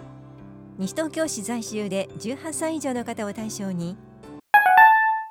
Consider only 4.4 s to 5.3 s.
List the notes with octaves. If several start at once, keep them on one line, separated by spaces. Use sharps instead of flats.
G#5
F#5
A5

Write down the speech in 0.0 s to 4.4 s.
西東京市在住で18歳以上の方を対象に